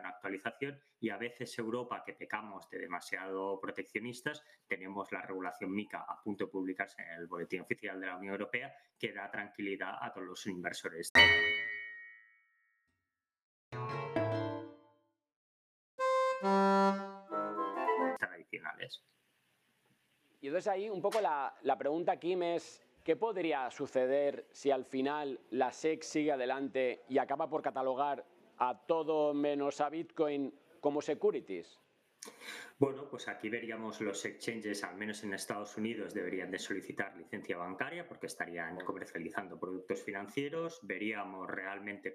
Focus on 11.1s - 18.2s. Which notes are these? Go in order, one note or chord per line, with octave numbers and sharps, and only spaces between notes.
A#6 B6 C#7 F#7
B2 A3
C#3 A#4 E5 C6
A2 E4 G5
D4 C6
C5
G3
G#2 D#3 G#3 E4 E6
G2 E4 C6
C4 E4 F#4 F5 A5
A4 B5
F3 G3 A3 C4